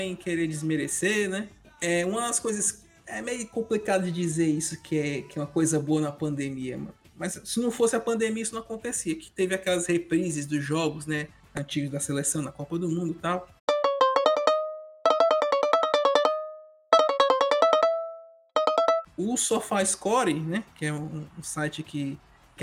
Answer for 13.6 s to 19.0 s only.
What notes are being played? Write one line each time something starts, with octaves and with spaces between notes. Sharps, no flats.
D5
C#5
C5
C#5
D#5
D5
D#5
E5
D#5
E5
D#5
D5
C#5
D5
E5
D#5
D5
C#5
D5
D#5
E5
D#5
C#5
C#5
C5
C#5
D5
E5
D#5
E5
D#5
D#5
E5
E5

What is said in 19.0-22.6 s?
O SofaScore, né? Que é um, um site que, que